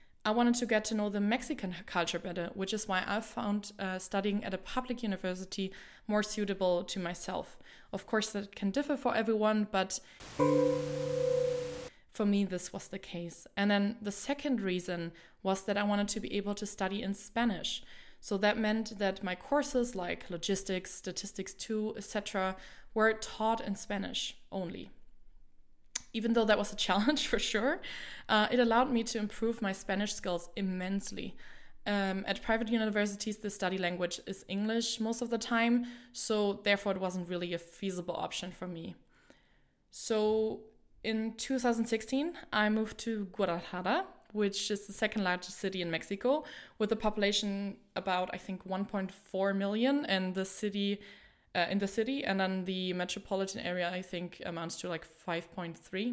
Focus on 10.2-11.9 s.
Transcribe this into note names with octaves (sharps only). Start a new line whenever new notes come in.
D3 B4 C5